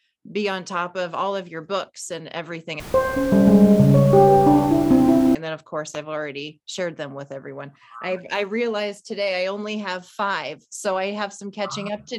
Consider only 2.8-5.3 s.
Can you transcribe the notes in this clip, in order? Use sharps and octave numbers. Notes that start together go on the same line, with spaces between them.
C5
C#4
G3
G#3
C#3
C#5
G4
B4
D4
E4
C4
E4